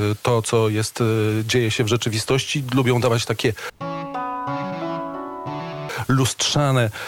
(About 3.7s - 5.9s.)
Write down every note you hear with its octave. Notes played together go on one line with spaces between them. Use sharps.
E3 C#4
B3
C#3 C#4
D3
F#3
E3
E4
D4 F#4
D3 D4 F#4
E3
D3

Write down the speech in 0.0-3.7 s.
to, co jest, e, dzieje się w rzeczywistości, lubią dawać takie